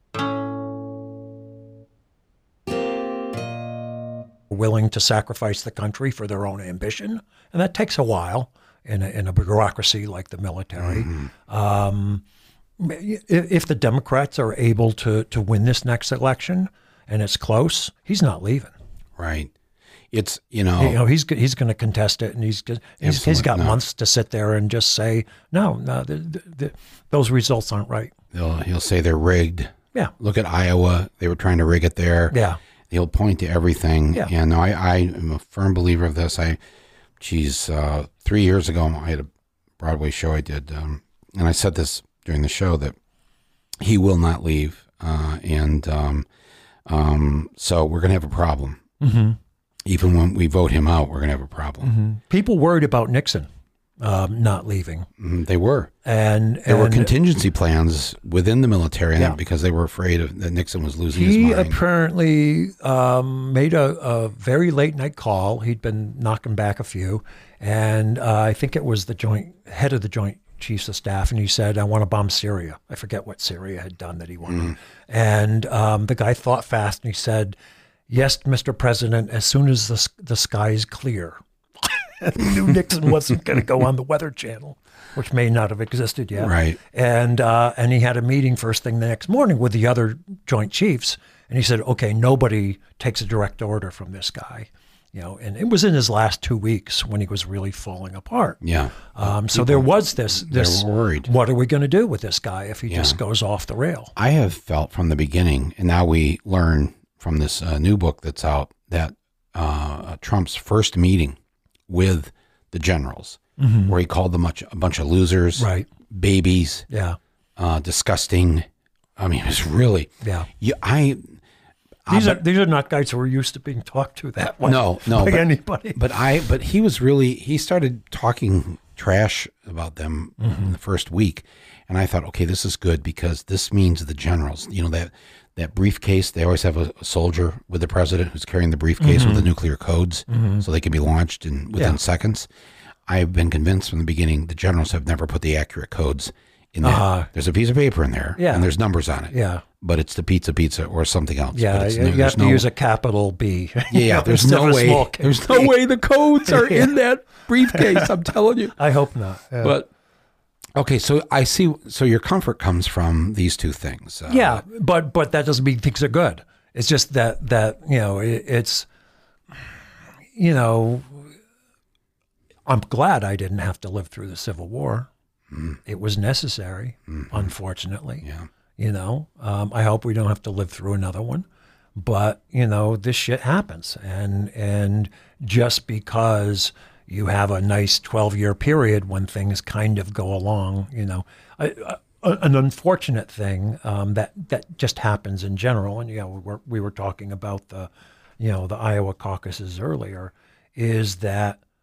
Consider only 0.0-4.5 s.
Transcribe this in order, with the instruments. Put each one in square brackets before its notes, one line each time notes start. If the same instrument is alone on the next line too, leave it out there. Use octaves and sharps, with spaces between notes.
[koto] A2 C#4
[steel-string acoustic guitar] A#3 C4 F4 G4
A#2 D#5